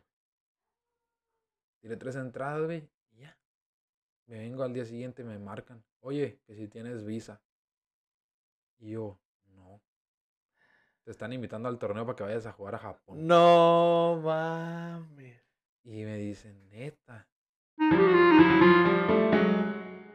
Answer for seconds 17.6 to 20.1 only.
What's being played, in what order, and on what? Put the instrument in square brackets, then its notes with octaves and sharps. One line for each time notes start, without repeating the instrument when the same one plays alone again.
[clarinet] D#4
[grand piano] F3 G3 [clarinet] E4
[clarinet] G4
F#4
F4
D#4
[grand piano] F3 [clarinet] E4
[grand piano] F#3
[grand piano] F3 [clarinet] F4
[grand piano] F3 G3
G3 A3
F#3 G#3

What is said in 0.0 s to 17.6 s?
güey. Tiré tres entradas, güey. Me vengo al día siguiente me marcan. Oye, que si tienes visa. Y yo, no. Te están invitando al torneo para que vayas a jugar a Japón. No mames. Y me dicen, neta.